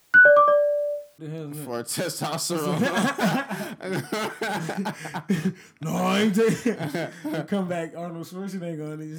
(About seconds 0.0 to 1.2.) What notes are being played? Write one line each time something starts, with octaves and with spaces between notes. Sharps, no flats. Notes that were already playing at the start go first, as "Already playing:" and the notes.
F#6
D5
D6
D5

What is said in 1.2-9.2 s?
the hell is that? for testosterone. no, I ain't taking. Come back, Arnold Schwarzenegger on these